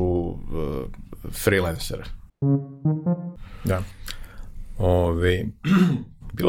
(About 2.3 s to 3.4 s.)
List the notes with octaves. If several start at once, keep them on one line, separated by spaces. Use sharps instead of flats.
C#3
D#3
F3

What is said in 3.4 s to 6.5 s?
Da. Ove, bilo